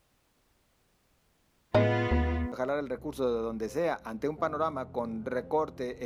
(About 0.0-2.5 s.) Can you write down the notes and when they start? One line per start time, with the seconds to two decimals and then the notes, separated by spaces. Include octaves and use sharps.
1.74 A2 G#3 B3 F4 D#5
2.11 D#2